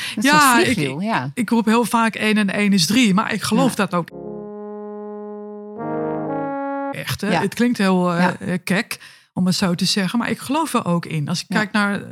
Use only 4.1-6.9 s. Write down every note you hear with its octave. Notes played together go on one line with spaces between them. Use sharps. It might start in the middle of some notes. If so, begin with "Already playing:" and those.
Already playing: C#2 C#3 F3
G#3
G#2 D#3 A#3
C#4